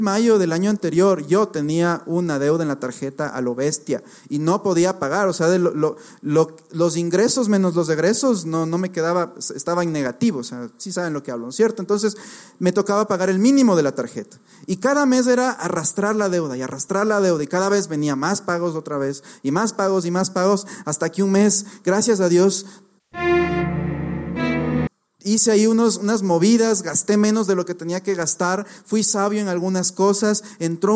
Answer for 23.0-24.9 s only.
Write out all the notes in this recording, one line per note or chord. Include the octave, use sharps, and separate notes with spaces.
D#2 D3 F3 F4
D#2 D#3 G#3 B3 E4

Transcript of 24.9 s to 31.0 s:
hice ahí unos, unas movidas, gasté menos de lo que tenía que gastar, fui sabio en algunas cosas, entró